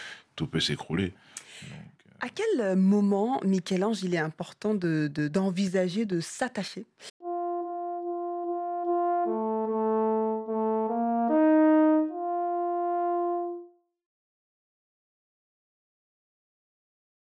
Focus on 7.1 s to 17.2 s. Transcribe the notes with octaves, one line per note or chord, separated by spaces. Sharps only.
F4
F4
F4
F4
F4
A3
A3
A3
A#3
D#4
F4